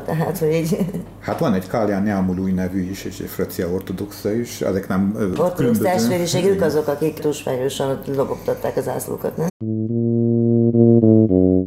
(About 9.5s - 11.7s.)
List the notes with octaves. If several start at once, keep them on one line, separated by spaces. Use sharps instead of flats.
A2
A#2
A#2
A2
F#2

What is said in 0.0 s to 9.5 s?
Tehát, hogy így... Hát van egy Kálján Nyámulúj nevű is, és egy francia ortodoxa is, ezek nem Ortodox testvériség, ők azok, akik tusványosan lobogtatták az ászlókat, nem?